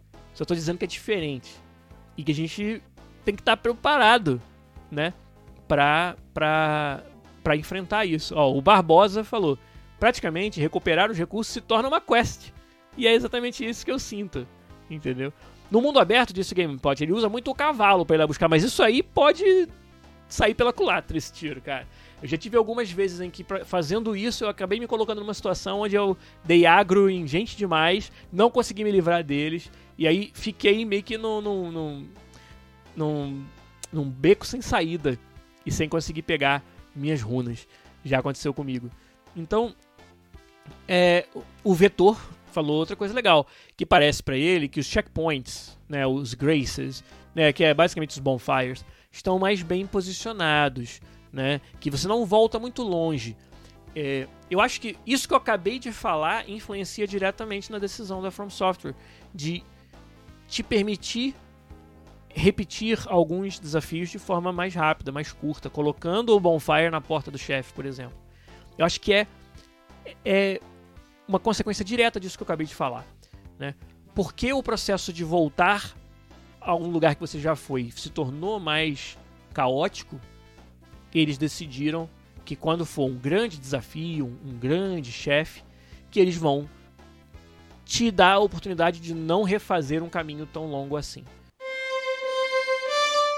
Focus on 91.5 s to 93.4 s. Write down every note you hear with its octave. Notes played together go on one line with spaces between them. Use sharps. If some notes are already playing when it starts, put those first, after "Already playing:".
C5
C5
D5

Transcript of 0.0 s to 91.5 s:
Só estou dizendo que é diferente. E que a gente tem que estar preparado, né? Pra, pra, pra enfrentar isso. Ó, o Barbosa falou: praticamente recuperar os recursos se torna uma quest. E é exatamente isso que eu sinto, entendeu? No mundo aberto, disse o GamePod, ele usa muito o cavalo para ir lá buscar, mas isso aí pode sair pela culatra esse tiro, cara. Eu já tive algumas vezes em que, fazendo isso, eu acabei me colocando numa situação onde eu dei agro em gente demais, não consegui me livrar deles, e aí fiquei meio que num, num, num, num, beco sem saída e sem conseguir pegar minhas runas. Já aconteceu comigo. Então, é, o vetor falou outra coisa legal, que parece para ele que os checkpoints, né, os graces, né, que é basicamente os bonfires, estão mais bem posicionados, né, que você não volta muito longe. É, eu acho que isso que eu acabei de falar influencia diretamente na decisão da From Software de te permitir repetir alguns desafios de forma mais rápida, mais curta, colocando o bonfire na porta do chefe, por exemplo. Eu acho que é, é uma consequência direta disso que eu acabei de falar. Né? Porque o processo de voltar a um lugar que você já foi se tornou mais caótico, eles decidiram que quando for um grande desafio, um, grande chefe, que eles vão te dar a oportunidade de não refazer um caminho tão longo assim,